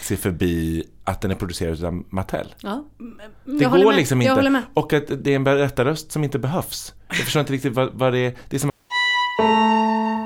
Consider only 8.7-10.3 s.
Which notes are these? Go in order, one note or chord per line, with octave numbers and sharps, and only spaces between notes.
B5
A3 A#5